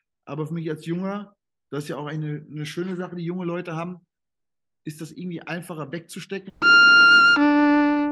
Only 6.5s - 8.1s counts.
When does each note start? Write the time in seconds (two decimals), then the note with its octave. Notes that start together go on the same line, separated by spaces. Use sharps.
6.64 F6
7.39 D4